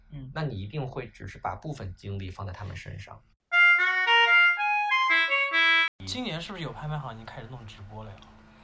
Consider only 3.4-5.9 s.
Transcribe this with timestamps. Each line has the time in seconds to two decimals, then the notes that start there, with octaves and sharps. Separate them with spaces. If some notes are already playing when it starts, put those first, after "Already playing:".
3.52 F5
3.78 F#4
4.07 A#4
4.26 F5
4.58 G#5
4.91 C6
5.10 E4
5.29 C#5
5.52 E4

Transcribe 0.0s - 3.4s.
嗯。那你一定会只是把部分精力放在他们身上。